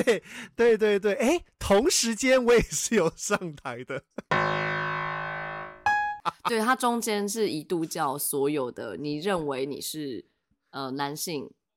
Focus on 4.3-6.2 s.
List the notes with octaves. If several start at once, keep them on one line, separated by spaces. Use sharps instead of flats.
G#1
G#5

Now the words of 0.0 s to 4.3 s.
对对对对，哎，同时间我也是有上台的。